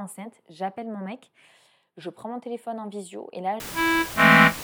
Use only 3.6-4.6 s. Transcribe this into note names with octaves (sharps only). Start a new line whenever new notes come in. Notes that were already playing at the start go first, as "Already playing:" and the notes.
E4
E3 G#3 A3 C4